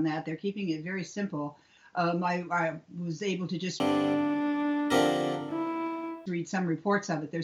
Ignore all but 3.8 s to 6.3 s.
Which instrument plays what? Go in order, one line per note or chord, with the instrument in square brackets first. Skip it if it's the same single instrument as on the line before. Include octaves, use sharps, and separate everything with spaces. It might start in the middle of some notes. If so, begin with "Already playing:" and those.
Already playing: [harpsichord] G2 D3 G3 C4 [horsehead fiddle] D4
[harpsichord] D3 F3 C4 G4 A#4
[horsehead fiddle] E4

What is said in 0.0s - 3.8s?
that. They're keeping it very simple. Um, I, I, was able to just